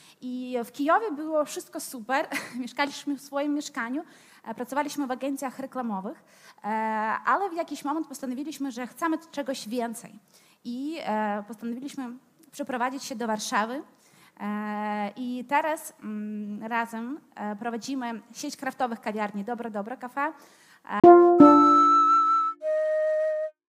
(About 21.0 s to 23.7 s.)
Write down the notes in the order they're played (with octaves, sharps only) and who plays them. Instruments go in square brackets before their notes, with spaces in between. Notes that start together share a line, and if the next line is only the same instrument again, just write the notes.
[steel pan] F4
[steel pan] D4 [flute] E6
[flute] D#5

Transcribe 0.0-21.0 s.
I w Kijowie było wszystko super. Mieszkaliśmy w swoim mieszkaniu, e, pracowaliśmy w agencjach reklamowych, e, ale w jakiś moment postanowiliśmy, że chcemy czegoś więcej. I e, postanowiliśmy przeprowadzić się do Warszawy. I teraz mm, razem prowadzimy sieć kraftowych kawiarni Dobro Dobro Cafe.